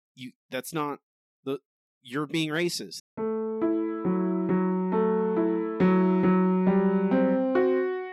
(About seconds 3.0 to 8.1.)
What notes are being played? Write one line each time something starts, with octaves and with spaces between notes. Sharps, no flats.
A3
E4
F#3
F#3
A3
E4
F#3
F#3
G3
C4
F#4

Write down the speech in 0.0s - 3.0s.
you that's not the you're being racist.